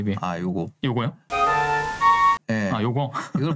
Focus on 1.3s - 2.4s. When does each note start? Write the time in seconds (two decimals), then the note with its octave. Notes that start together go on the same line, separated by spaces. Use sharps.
1.32 C#3 F5 G5 D#6
1.47 D3 A#4 A5
2.01 A#5 C#6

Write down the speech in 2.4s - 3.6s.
예. 아 요거. 이걸